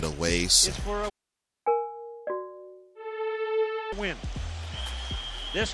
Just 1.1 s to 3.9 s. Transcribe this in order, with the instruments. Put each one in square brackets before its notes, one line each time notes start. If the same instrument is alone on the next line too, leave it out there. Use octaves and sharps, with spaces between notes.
[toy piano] A#4 G#5
F#4 D5
[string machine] A4